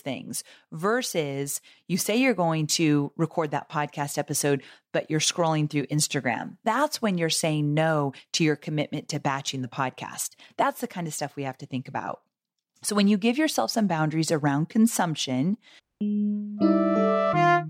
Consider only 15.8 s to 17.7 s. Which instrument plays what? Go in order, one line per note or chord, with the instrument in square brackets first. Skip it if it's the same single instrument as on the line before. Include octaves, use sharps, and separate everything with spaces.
[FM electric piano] G#3
[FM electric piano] G3 D#4 E4 [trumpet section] D5 E5
[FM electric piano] G3 A4 D6
[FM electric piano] D#3 [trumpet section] F4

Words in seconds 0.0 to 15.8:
things versus you say you're going to record that podcast episode, but you're scrolling through Instagram. That's when you're saying no to your commitment to batching the podcast. That's the kind of stuff we have to think about. So when you give yourself some boundaries around consumption,